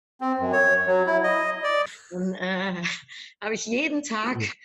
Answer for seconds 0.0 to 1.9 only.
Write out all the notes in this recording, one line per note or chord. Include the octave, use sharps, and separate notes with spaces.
C4
F#2
C#5
F#3
E4
D#5
D5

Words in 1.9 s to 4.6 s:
Dann äh, habe ich jeden Tag